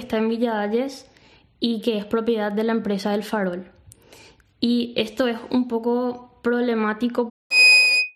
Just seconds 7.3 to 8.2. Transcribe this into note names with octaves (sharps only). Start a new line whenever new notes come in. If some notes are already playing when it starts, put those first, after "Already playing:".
D#7